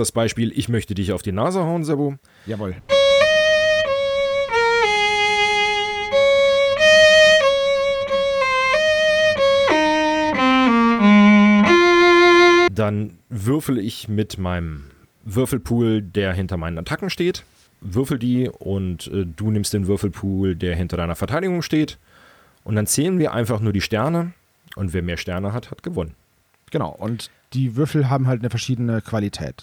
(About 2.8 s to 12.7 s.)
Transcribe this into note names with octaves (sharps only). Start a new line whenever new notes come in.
C#5
D#5
C#5
A#4
G#4
C#5
D#5
C#5
C#5
C5
D#5
C#5
D#4
C4
A#3
G#3
F4